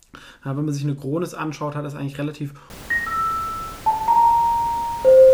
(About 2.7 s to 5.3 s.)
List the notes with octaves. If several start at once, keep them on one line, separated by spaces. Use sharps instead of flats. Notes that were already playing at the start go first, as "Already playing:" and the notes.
A#6
E6
A5
A#5
C5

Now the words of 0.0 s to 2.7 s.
ja, wenn man sich eine Kronis anschaut, hat das eigentlich relativ